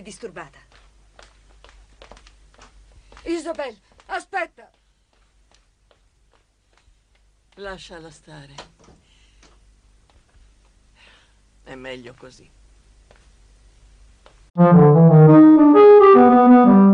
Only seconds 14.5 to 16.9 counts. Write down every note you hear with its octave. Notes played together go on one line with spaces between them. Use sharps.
F3
D3
E3
D#3
D#4
D4
G#4
G4
B3
B3
B3
G3